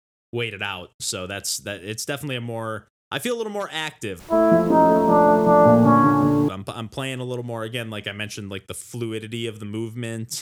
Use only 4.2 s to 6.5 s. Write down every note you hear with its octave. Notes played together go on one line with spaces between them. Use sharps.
A3 E4
F3
C#4 D#4
A3
F3 D4
A3
F3 D4
A#2
D3 C#4
D3
D3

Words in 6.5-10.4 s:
I'm I'm playing a little more again, like I mentioned, like the fluidity of the movement.